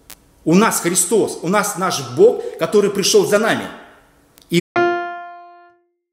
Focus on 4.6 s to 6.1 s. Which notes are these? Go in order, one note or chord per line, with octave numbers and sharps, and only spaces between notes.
F4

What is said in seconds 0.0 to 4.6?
У нас Христос, у нас наш Бог, который пришел за нами. И